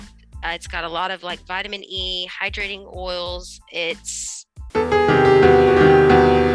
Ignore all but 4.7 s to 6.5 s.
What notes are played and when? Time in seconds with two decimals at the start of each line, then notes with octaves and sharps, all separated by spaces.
4.75 E2 A4
4.92 G#4
5.08 C3 D#3 G4
5.25 G4
5.43 E2 F#4
5.67 F#4
5.76 C3 D#3 G4
6.10 E2 F#4